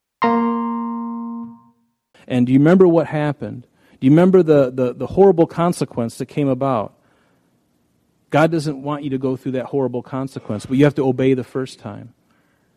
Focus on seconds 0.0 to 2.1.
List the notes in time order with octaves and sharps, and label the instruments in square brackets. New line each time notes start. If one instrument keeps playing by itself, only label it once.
[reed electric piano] A#3 A#5 C6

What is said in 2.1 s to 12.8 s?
And do you remember what happened? Do you remember the, the, the horrible consequence that came about? God doesn't want you to go through that horrible consequence, but you have to obey the first time.